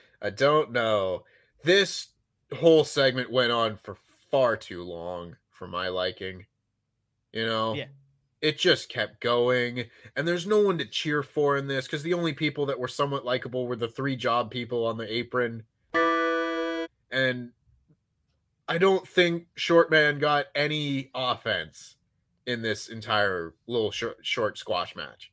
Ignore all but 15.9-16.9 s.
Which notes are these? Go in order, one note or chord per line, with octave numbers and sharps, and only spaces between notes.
E4 B4 D6 A6 B6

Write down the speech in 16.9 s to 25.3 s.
and I don't think Short Man got any offense in this entire little short, short squash match.